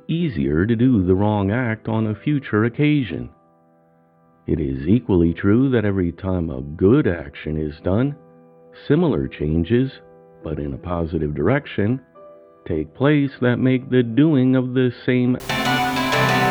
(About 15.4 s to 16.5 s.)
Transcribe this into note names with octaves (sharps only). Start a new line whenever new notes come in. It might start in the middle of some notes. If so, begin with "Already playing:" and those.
Already playing: C3
A3 C4
B3 D4
C4 E4
C3 E3 G3 A3 C4
B3